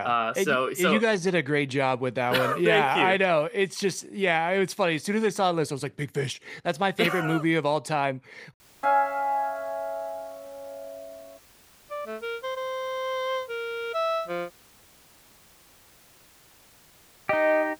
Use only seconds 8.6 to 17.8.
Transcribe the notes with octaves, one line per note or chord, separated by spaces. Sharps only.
C#4 E5 F5 G#5
D5
A3
A#4
C5
C5
A#4
E5
F3
D#4 G4 D#5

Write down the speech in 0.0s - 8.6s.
Uh, so, you, so you guys did a great job with that one. yeah, I know. It's just, yeah, it's funny. As soon as I saw the list, I was like, Big Fish. That's my favorite movie of all time.